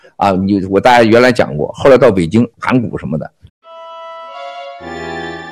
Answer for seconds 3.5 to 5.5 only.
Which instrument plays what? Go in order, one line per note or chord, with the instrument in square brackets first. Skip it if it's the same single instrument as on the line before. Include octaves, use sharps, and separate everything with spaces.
[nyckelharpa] E5 B5
[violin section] C#5 F5
[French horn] E2 [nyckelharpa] C#4 [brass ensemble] E4 F4 G#5 [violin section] G4 A6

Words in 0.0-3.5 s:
啊，你我大家原来讲过，后来到北京盘古什么的，